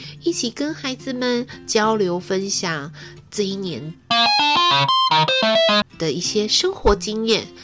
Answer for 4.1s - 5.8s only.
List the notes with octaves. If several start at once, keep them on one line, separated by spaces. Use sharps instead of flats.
A#3
G#5
D4
F4
C#3
C6
D#3
C5
A3
E5
G#3